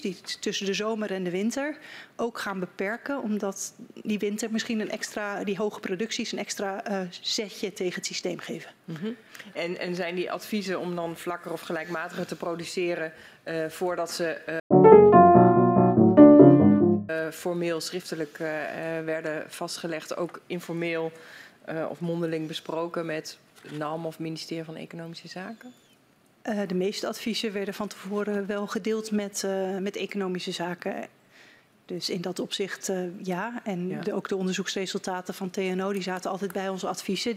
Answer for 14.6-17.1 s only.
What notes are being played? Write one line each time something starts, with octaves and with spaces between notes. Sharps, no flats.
D3 F#3
A4
F#1 G#4
F#2 F3 F4
B1
B2 F#3
B1
A2 F#3
D2 D4
C#3 F3
G#1
G#2 F3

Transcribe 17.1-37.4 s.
uh, formeel schriftelijk werden vastgelegd, ook informeel of mondeling besproken met NAM of ministerie van Economische Zaken? Uh, de meeste adviezen werden van tevoren wel gedeeld met, uh, met economische zaken. Dus in dat opzicht uh, ja. En ja. De, ook de onderzoeksresultaten van TNO die zaten altijd bij onze adviezen.